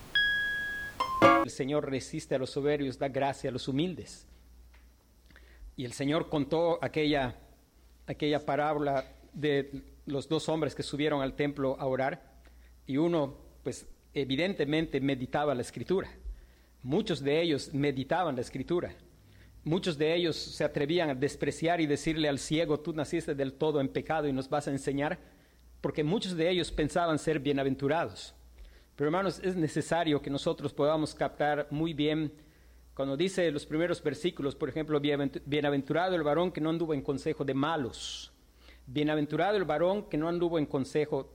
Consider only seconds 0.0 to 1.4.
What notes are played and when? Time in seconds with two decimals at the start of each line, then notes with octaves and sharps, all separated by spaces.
0.15 G#6
1.00 C6
1.22 C#4 E4 C#5 F5 D6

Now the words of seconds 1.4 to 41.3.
el Señor resiste a los soberbios, da gracia a los humildes. Y el Señor contó aquella, aquella parábola de los dos hombres que subieron al templo a orar y uno, pues evidentemente meditaba la escritura. Muchos de ellos meditaban la escritura. Muchos de ellos se atrevían a despreciar y decirle al ciego, tú naciste del todo en pecado y nos vas a enseñar, porque muchos de ellos pensaban ser bienaventurados. Pero hermanos, es necesario que nosotros podamos captar muy bien cuando dice los primeros versículos, por ejemplo, bienaventurado el varón que no anduvo en consejo de malos. Bienaventurado el varón que no anduvo en consejo